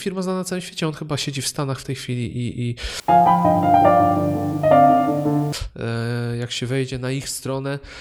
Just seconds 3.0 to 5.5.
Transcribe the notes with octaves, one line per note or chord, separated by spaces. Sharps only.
F3 F5 G#5
F3 G5 B5
G2 D#5 G5
F3 F5
G5
F3 D5 F5
G2
D3
D3
D3
D#5
C4 D5 F5
D3
D3
D3